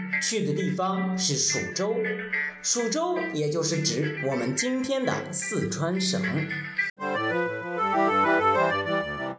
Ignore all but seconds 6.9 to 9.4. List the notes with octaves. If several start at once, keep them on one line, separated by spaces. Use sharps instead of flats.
D3 G3 C5
A2 D5
F3 B4
A2
F3
G2 A4
E3 G3 G4
G2 A4
E3 G3 B4
G2 A4
E3 G3 C5
G2 D5
E3 G3 D5
D2
C3 E3 G3